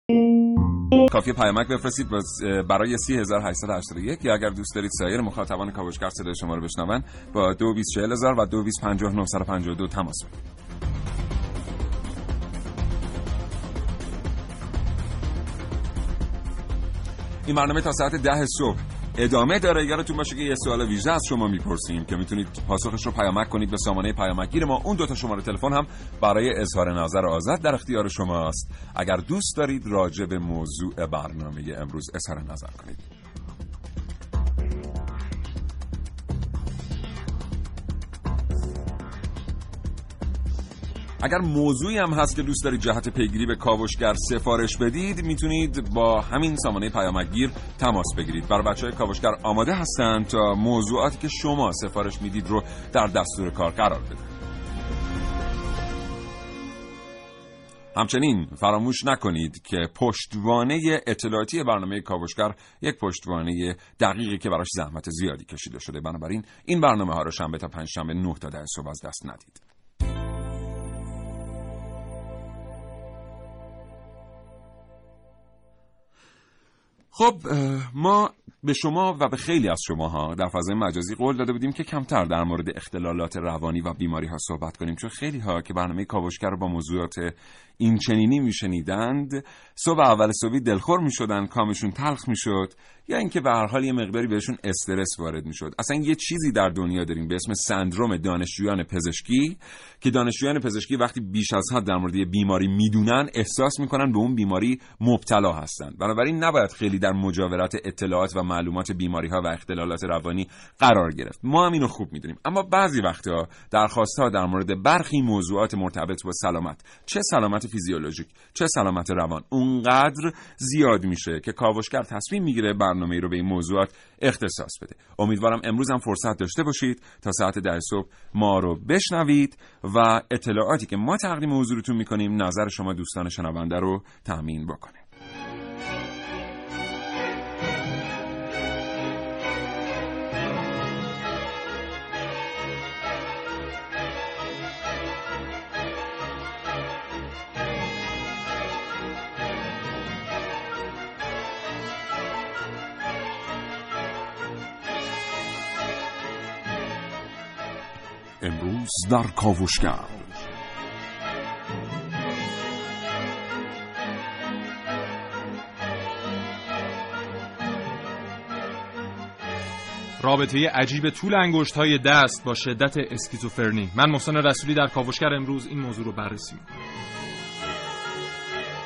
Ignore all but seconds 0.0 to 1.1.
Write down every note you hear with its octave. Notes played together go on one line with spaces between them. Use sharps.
A#3
F2
C4